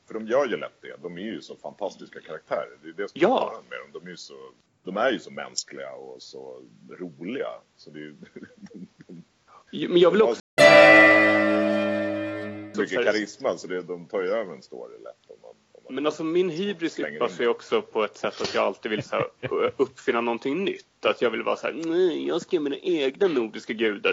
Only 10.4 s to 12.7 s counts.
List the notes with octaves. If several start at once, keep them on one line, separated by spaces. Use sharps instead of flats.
G#2 D5 E5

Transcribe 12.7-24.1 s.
så mycket karisma så det, de tar ju över en story lätt. Om man, om man, Men alltså min hybris yppar sig också på ett sätt att jag alltid vill så här, uppfinna någonting nytt. Att jag vill vara så här, nej, jag ska göra mina egna nordiska gudar.